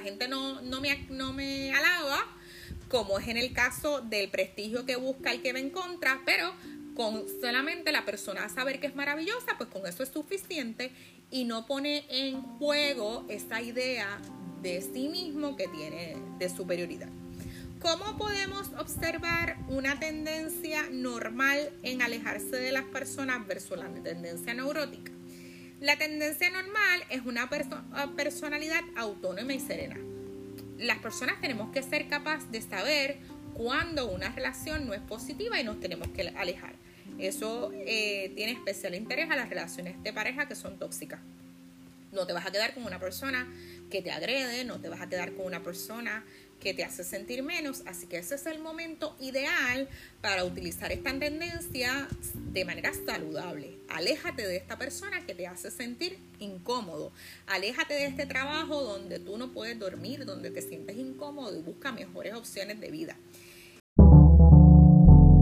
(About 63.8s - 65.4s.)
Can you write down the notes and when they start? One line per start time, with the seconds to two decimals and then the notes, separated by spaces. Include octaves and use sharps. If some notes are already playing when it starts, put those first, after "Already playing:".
63.99 D2 D3 E3 G3
64.12 D3 F3
64.25 E3
64.39 E3
64.52 D3 F3
65.04 E1 E2 D3